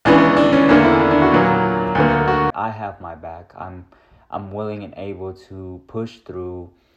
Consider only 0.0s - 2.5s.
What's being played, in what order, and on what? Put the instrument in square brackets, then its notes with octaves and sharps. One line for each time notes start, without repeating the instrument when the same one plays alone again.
[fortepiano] C#2 C#3 E3 B3 D4
D4
C#4
E2 D3 A#3 D4
E4
D4
D4
F#4
A#2 F#3 A#3
D2 D3 A#3
F#4